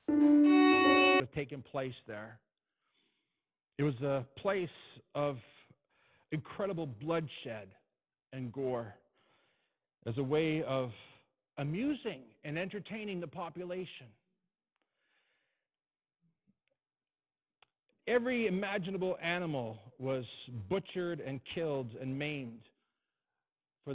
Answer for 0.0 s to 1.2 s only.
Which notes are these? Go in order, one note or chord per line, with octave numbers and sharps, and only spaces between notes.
D4
F#4
D4
C#4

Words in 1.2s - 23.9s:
have taken place there. It was a place of incredible bloodshed and gore as a way of amusing and entertaining the population. Every imaginable animal was butchered and killed and maimed for